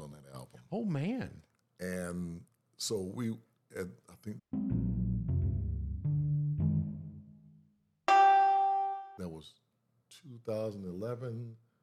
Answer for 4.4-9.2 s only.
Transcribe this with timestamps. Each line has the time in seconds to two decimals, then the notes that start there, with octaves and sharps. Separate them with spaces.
4.53 F#3 G#3 C4
4.70 A#1 A#2 E3 F#3
5.28 F2 C3
5.42 C#2 G2
6.04 D3
6.58 F#2 D#3 G#3
8.08 G4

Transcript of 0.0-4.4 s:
on that album. oh man, And so we, at, I think